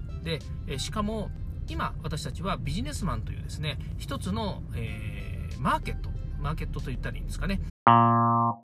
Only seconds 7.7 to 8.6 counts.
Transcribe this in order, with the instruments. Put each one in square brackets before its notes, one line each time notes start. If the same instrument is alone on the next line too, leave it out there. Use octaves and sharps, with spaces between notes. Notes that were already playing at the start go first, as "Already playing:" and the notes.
[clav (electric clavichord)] A#2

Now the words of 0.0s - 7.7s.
で、えしかも、今私たちはビジネスマンというですね、一つの、えーマーケット、マーケットと言ったらいいんですかね。